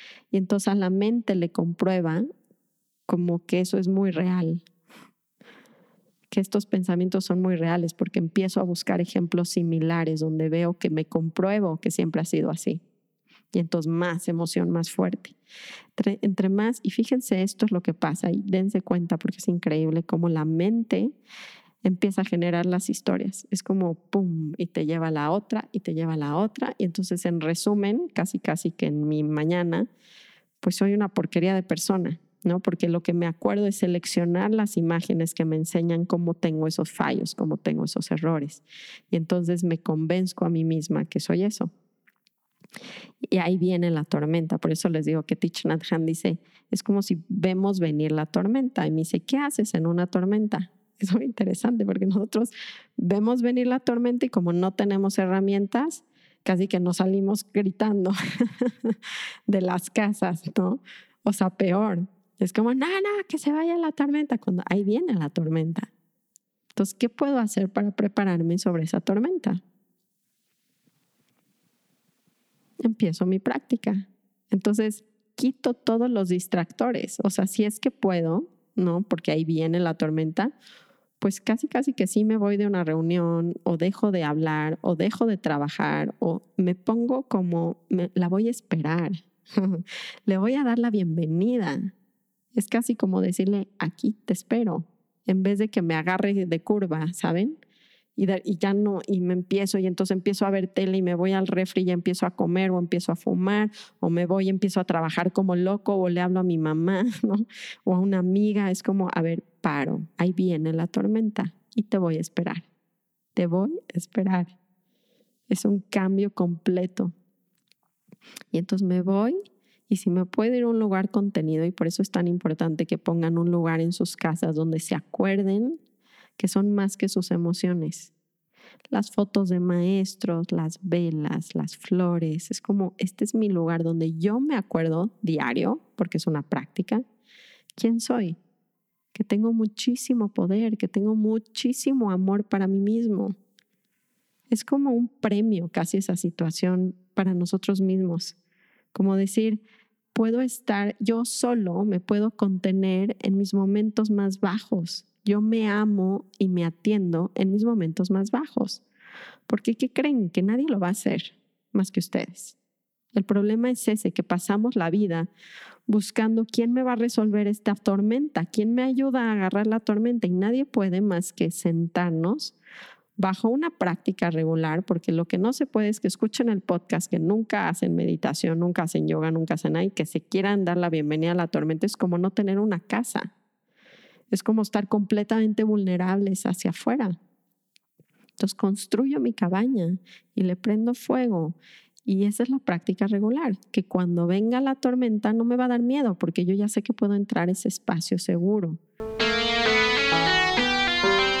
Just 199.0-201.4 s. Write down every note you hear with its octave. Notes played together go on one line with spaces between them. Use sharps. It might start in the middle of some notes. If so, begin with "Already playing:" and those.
Already playing: A3
A3 A#3
A3 B3
C#4
E3
F#4
B3 G4
F4
G3
C4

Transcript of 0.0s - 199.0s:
Y entonces a la mente le comprueba como que eso es muy real, que estos pensamientos son muy reales porque empiezo a buscar ejemplos similares donde veo que me compruebo que siempre ha sido así y entonces más emoción, más fuerte. Entre, más, y fíjense, esto es lo que pasa y dense cuenta porque es increíble cómo la mente empieza a generar las historias. Es como pum, y te lleva a la otra, y te lleva a la otra. Y entonces, en resumen, casi, casi que en mi mañana, pues soy una porquería de persona, ¿no? Porque lo que me acuerdo es seleccionar las imágenes que me enseñan cómo tengo esos fallos, cómo tengo esos errores. Y entonces me convenzco a mí misma que soy eso. Y ahí viene la tormenta. Por eso les digo que Thich Nhat Hanh dice, es como si vemos venir la tormenta. Y me dice, ¿qué haces en una tormenta? Es muy interesante porque nosotros vemos venir la tormenta y como no tenemos herramientas, casi que nos salimos gritando de las casas, ¿no? O sea, peor. Es como, no, no, que se vaya la tormenta, cuando ahí viene la tormenta. Entonces, ¿qué puedo hacer para prepararme sobre esa tormenta? empiezo mi práctica. Entonces, quito todos los distractores. O sea, si es que puedo, ¿no? Porque ahí viene la tormenta, pues casi, casi que sí me voy de una reunión o dejo de hablar o dejo de trabajar o me pongo como, la voy a esperar. Le voy a dar la bienvenida. Es casi como decirle, aquí te espero, en vez de que me agarre de curva, ¿saben? y, ya no, y me empiezo, y entonces empiezo a ver tele y me voy al refri y empiezo a comer o empiezo a fumar o me voy y empiezo a trabajar como loco o le hablo a mi mamá ¿no? o a una amiga. Es como, a ver, paro, ahí viene la tormenta y te voy a esperar. Te voy a esperar. Es un cambio completo. Y entonces me voy y si me puedo ir a un lugar contenido, y por eso es tan importante que pongan un lugar en sus casas donde se acuerden que son más que sus emociones. Las fotos de maestros, las velas, las flores, es como, este es mi lugar donde yo me acuerdo diario, porque es una práctica, quién soy, que tengo muchísimo poder, que tengo muchísimo amor para mí mismo. Es como un premio casi esa situación para nosotros mismos, como decir, puedo estar yo solo, me puedo contener en mis momentos más bajos, yo me amo y me atiendo en mis momentos más bajos. Porque ¿qué creen? Que nadie lo va a hacer más que ustedes. El problema es ese, que pasamos la vida buscando quién me va a resolver esta tormenta, quién me ayuda a agarrar la tormenta y nadie puede más que sentarnos bajo una práctica regular, porque lo que no se puede es que escuchen el podcast, que nunca hacen meditación, nunca hacen yoga, nunca hacen nada que se quieran dar la bienvenida a la tormenta. Es como no tener una casa. Es como estar completamente vulnerables hacia afuera. Entonces construyo mi cabaña y le prendo fuego Y esa es la práctica regular, que cuando venga la tormenta no me va a dar miedo porque yo ya sé que puedo entrar a ese espacio seguro,